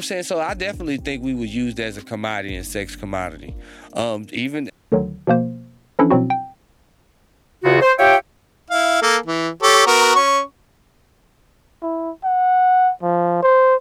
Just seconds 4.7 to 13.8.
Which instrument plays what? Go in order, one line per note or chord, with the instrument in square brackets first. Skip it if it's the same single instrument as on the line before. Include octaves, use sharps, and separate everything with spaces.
[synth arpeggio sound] D2 D3 D#3 F#3
B2 F3 A#3 C5
E3 F3 C#4 D4 E4 A4
B2 F3 F#3 C4 E4 F#4
G5
[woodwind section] E2 C#3 F4 F#4
C5
F4 G4 C#5 E5 G5
[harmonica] E4 F5
A#3 A4
E3
G4 A4 C#5
B3 F#4 A#4
C#4 C#6
[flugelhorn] E4
F#5
F3
C5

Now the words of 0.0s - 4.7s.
saying? So I definitely think we were used as a commodity and sex commodity. Um, even